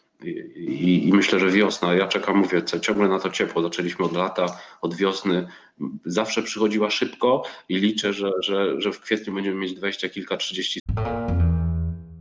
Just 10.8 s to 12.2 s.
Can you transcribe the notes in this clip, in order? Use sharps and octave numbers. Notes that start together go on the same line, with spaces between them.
G#2
A2
A#2
F2
E2